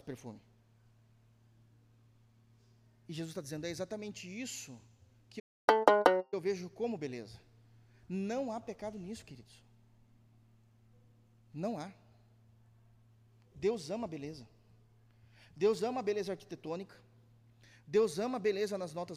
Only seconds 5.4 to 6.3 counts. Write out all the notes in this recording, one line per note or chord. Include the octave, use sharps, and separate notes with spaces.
A3
G#3
F#3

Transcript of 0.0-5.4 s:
perfume. E Jesus está dizendo, é exatamente isso que